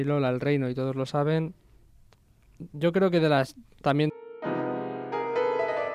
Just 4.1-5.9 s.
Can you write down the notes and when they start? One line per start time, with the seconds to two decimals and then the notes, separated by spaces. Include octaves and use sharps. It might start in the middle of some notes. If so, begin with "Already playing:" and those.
Already playing: A4 A#4
4.42 C3 F3 G#3 B3 D#4
5.12 G#4 A#4
5.36 A4 B4
5.59 E5
5.68 D#5
5.76 D5 E5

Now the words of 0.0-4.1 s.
Lola, El Reino y todos lo saben. Yo creo que de las, también